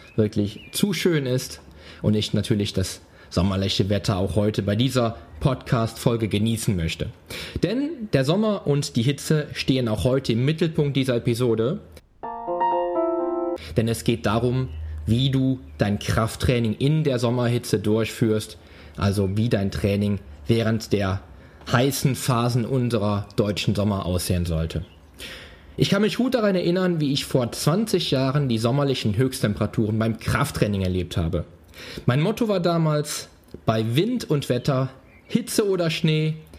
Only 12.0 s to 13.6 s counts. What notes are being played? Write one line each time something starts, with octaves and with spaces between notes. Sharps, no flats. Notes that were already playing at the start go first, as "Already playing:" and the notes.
A#3 A5
F3
A#5
F3 A5
E4
C4